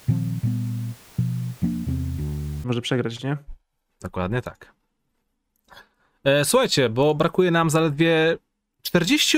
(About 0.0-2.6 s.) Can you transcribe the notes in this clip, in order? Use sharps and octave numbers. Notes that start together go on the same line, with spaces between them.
A#2 D#3 F3 C4
A#2 G3 B3
B2 F3
E1 F3 A#3 D4
E2 C3 A#3 C4
D2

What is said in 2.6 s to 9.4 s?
może przegrać, nie? Dokładnie tak. E, słuchajcie, bo brakuje nam zaledwie 40